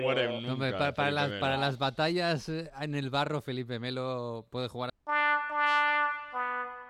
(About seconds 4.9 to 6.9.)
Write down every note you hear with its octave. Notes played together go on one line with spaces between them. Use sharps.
D4
D4
B3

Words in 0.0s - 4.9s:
muere nunca. Hombre, pa- para, las, para las batallas eh, en el barro, Felipe Melo puede jugar